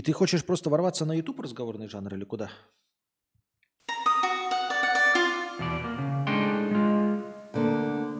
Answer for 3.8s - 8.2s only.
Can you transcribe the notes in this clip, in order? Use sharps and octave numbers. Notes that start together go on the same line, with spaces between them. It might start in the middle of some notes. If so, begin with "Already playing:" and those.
A#5
D#6
F#4
F#5
D5
F#5
D5
F4
E2 B2 D5
A#3
C#3
A2 G#3 D4 D#4 G5 C6
G#3 F4
D2 D3 A#3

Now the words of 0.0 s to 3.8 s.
ты хочешь просто ворваться на YouTube разговорный жанр или куда?